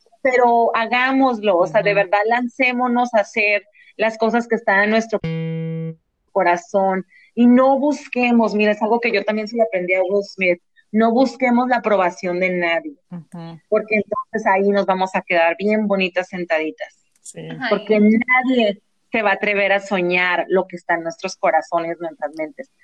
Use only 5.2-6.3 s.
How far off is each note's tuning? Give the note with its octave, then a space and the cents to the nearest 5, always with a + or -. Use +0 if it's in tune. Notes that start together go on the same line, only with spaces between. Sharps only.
E3 -25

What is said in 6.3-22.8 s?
corazón. Y no busquemos, mira, es algo que yo también se lo aprendí a Will Smith, no busquemos la aprobación de nadie, porque entonces ahí nos vamos a quedar bien bonitas sentaditas, porque nadie se va a atrever a soñar lo que está en nuestros corazones, nuestras mentes.